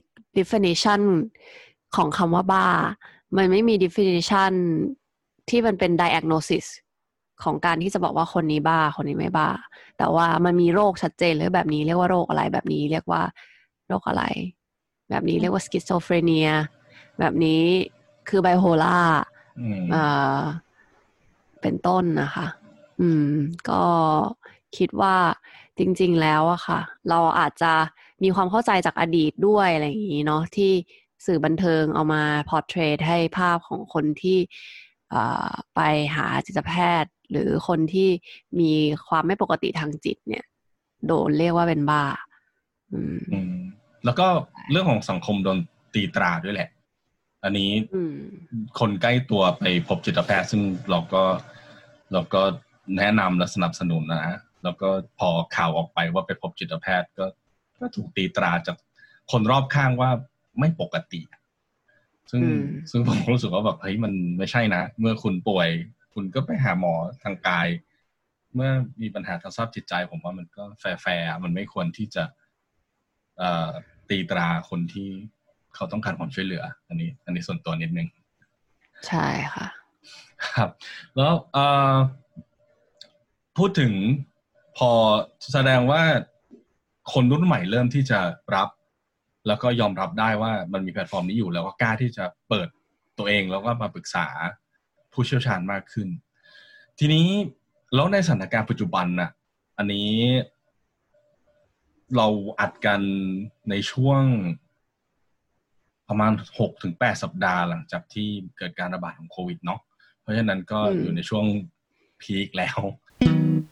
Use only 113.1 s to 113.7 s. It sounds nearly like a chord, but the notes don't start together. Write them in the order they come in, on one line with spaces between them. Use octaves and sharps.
B3 D#3 F#3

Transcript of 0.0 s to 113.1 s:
definition ของคำว่าบ้า มันไม่มี definition ที่มันเป็น diagnosis ของการที่จะบอกว่าคนนี้บ้า คนนี้ไม่บ้าแต่ว่ามันมีโรคชัดเจนเลยแบบนี้เรียกว่าโรคอะไรแบบนี้ เรียกว่าโรคอะไร แบบนี้เรียกว่า schizophrenia แบบนี้คือไบโพล่าเป็นต้นนะคะอืมก็คิดว่าจริง ๆ แล้วอะค่ะเราอาจจะมีความเข้าใจจากอดีตด้วยอะไรอย่างนี้เนาะที่ สื่อบันเทิงเอามา portray ให้ภาพของคนที่ ไปหาจิตแพทย์ หรือคนที่มีความไม่ปกติทางจิตเนี่ยโดนเรียกว่าเป็นบ้าแล้วก็เรื่องของสังคมโดนตีตราด้วยแหละอันนี้คนใกล้ตัวไปพบจิตแพทย์ ซึ่งเราก็เราก็แนะนำและสนับสนุนนะแล้วก็พอข่าวออกไปว่าไปพบจิตแพทย์ก็ก็ถูกตีตราจากคนรอบข้างว่าไม่ปกติซึ่งซึ่งผมรู้สึกว่าแบบเฮ้ยมันไม่ใช่นะ เมื่อคุณป่วยคุณก็ไปหาหมอทางกายเมื่อมีปัญหาทางสภาพจิตใจ ผมว่ามันก็แฟร์มันไม่ควรที่จะตีตราคนที่เขาต้องการความช่วยเหลือ อันนี้ อันนี้ส่วนตัวนิดนึงใช่ค่ะครับแล้วพูดถึงพอแสดงว่าคนรุ่นใหม่เริ่มที่จะรับแล้วก็ยอมรับได้ว่ามันมีแพลตฟอร์มนี้อยู่แล้วก็กล้าที่จะเปิดตัวเองแล้วก็มาปรึกษาผู้เชี่ยวชาญมากขึ้นทีนี้แล้วในสถานการณ์ปัจจุบันน่ะอันนี้เราอัดกันในช่วงประมาณหกถึงแปดสัปดาห์หลังจากที่เกิดการระบาดของโควิดเนาะเพราะฉะนั้นก็อยู่ในช่วงพีคแล้ว